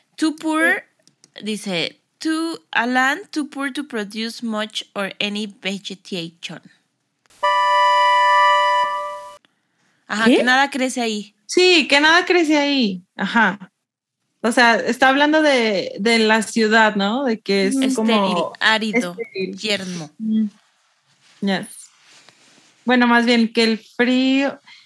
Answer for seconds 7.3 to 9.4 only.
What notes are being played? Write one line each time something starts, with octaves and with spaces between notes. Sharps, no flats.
D5 B5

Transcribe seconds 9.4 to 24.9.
Ajá, ¿Qué? que nada crece ahí. Sí, que nada crece ahí, ajá. O sea, está hablando de, de la ciudad, ¿no? De que es Estéril, como árido, estéril. yermo. Yes. Bueno, más bien que el frío.